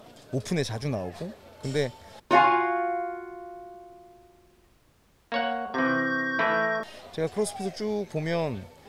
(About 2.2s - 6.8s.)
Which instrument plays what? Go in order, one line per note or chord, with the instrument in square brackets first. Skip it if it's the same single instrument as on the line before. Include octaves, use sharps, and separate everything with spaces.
[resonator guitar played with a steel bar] F4 F#4 F5 G#5
[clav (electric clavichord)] A#3 C#5 F#5
[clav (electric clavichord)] C3 E3 [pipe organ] C#6 G6 A#6
[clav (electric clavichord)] E3 A3 E4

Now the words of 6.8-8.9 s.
제가 크로스핏을 쭉 보면